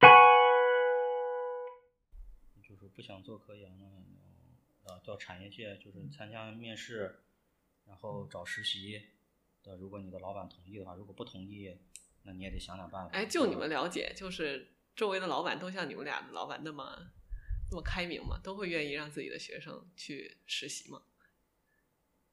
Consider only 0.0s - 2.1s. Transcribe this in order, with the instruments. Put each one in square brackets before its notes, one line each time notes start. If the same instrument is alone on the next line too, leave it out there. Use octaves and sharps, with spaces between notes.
[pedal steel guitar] B4 F#5 G#5 C#6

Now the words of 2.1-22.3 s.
就是不想做科研了，呃，到产业界就是参加面试，然后找实习的，如果你的老板同意的话，如果不同意，那你也得想想办法。哎，就你们了解，就是周围的老板都像你们俩的老板那么那么开明吗？都会愿意让自己的学生去实习吗？